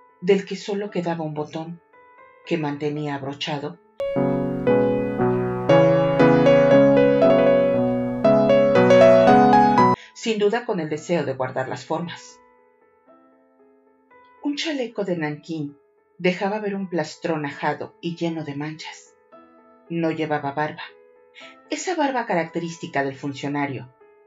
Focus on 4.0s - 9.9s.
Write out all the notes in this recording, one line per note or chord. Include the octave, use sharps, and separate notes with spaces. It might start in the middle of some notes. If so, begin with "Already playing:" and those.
Already playing: C#5
C#3 F#3 B3
B2 G#3 C#4 B4
B2 F#3 B3
C#3 E3 C#4 C#5
C#3 E3 B3 B4
C#5
C#3 G#3 C#4 C#5
B4
C#3 F#3 B3 E5
C#5
B4
C#5
B2 B3
C#3 G#3 B3 E5
C#5
B2 F#3 B3 B4
C#5
E5
C#3 G#3 B3 F#5
G#5
B2 F#3 B5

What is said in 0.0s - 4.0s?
del que solo quedaba un botón, que mantenía abrochado,